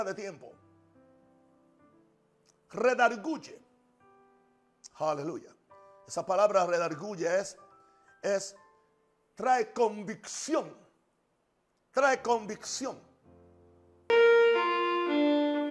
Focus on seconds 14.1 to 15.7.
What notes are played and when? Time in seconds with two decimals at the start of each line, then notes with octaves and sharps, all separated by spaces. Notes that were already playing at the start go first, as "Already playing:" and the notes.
Already playing: A#4
14.55 F4
15.08 D4